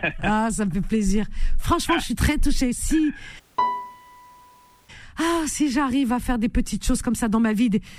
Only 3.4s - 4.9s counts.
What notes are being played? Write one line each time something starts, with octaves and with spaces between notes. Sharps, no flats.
B5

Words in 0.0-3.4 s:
Ah, ça me fait plaisir. Franchement, je suis très touchée. Si,